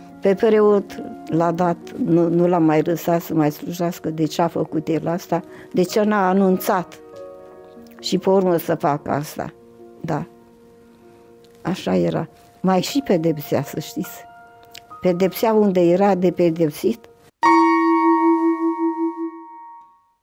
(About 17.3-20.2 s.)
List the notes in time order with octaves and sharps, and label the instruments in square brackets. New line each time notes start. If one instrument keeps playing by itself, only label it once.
[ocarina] E4 [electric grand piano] A#5 C#6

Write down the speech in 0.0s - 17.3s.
Pe preot l-a dat, nu, nu l-a mai lăsat să mai slujească. De ce a făcut el asta? De ce n-a anunțat? Și pe urmă să facă asta. Da. Așa era. Mai și pedepsea, să știți. Pedepsea unde era de pedepsit,